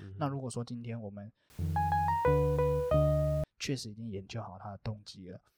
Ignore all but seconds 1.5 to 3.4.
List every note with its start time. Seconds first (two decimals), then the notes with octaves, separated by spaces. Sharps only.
1.59 F2 D#3
1.76 G#5
1.92 G#5
2.08 A#5
2.25 D2 D3 B4
2.58 B4
2.91 D2 D3 D#5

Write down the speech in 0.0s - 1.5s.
那如果说今天我们